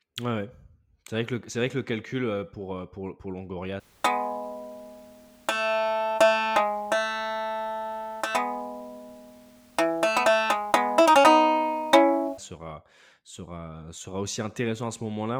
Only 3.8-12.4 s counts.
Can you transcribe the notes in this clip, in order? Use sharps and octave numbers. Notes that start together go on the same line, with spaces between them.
G#3 B3
A3
A3
G#3
A3
A3
G#3 B3
E3
A3
B3
A3
G#3
G#3 B3
E4
D#4
C#4
B3 D#4
C#4 E4